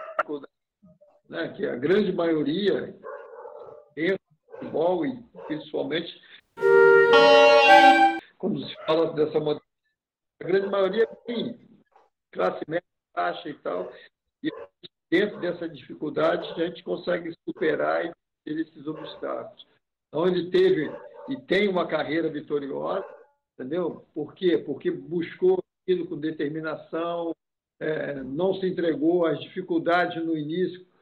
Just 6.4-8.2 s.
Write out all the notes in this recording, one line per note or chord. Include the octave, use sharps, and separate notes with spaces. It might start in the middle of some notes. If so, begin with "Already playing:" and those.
G4 A#4
C#4 D5
E4 G5 G6